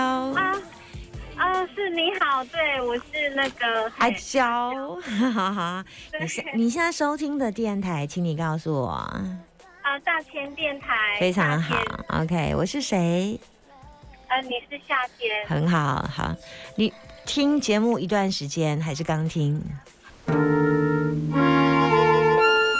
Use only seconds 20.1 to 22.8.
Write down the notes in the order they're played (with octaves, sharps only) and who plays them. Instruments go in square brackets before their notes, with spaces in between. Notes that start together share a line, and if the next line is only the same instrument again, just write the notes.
[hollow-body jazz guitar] D#2 D3 [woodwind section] A4 A#4
[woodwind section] C#4 [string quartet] F4 A#4
[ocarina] A4 [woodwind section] A5
[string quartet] F6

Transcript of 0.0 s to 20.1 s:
啊啊，是你好，对我是那个阿娇，好好，你现你现在收听的电台，请你告诉我。啊，大千电台，非常好，OK，我是谁？呃，你是夏天，很好，好，你听节目一段时间还是刚听？